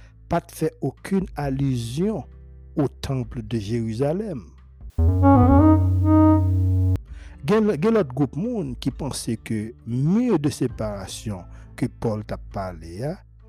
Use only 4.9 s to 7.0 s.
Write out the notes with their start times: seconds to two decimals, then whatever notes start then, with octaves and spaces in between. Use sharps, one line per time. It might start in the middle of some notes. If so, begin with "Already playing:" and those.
4.98 E2
5.08 F#2
5.22 C#4
5.35 G#2 B3
5.43 F#2
5.48 E2 C#4
5.58 F#2 D#4
6.00 D#4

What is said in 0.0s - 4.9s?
pas fait aucune allusion au temple de Jérusalem.